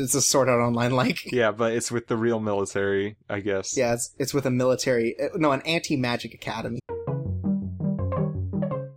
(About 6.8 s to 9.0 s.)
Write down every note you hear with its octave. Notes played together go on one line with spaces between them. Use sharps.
F2 A#4
C#3 E3 B4
F#2
D#3 G3
F#2
D#3 G3
F#2 C5
C5
D#3 G3 C#5
F#2
D#3 G3
C#5
C#3 C5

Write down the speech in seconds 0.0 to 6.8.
It's a Sword Art Online like. Yeah, but it's with the real military, I guess. Yeah, it's it's with a military. uh, No, an anti magic academy.